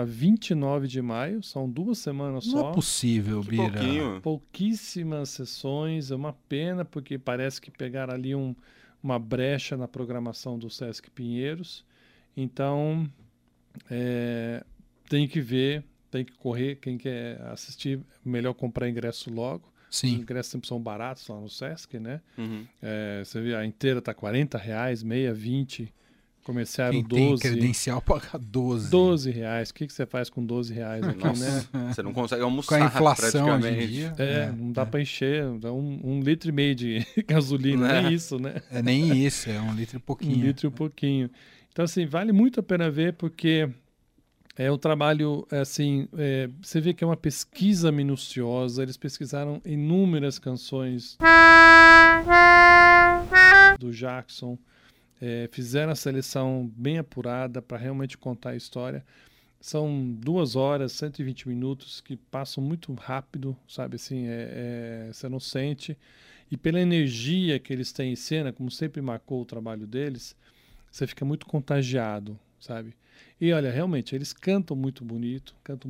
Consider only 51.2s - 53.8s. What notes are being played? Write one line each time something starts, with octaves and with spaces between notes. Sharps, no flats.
E4
F4
F#4
G4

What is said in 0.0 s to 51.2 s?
a 29 de maio, são duas semanas só. Não é possível, que Bira. Pouquinho. Pouquíssimas sessões, é uma pena, porque parece que pegaram ali um, uma brecha na programação do Sesc Pinheiros. Então, é, tem que ver, tem que correr. Quem quer assistir, melhor comprar ingresso logo. Sim. Os ingressos sempre são baratos lá no Sesc, né? Uhum. É, você vê, a inteira tá 40 reais, meia 20. Comerciário Quem 12. Tem credencial paga 12. 12 reais. O que, que você faz com 12 reais aqui, Nossa, né? Você não consegue almoçar Com a inflação hoje praticamente. em dia. É, não dá é. para encher. Dá um, um, litro e meio de gasolina, É. nem isso, né? É nem isso, é um litro e pouquinho. Um litro e um pouquinho. Então, assim, vale muito a pena ver, porque é um trabalho, assim, é, você vê que é uma pesquisa minuciosa. Eles pesquisaram inúmeras canções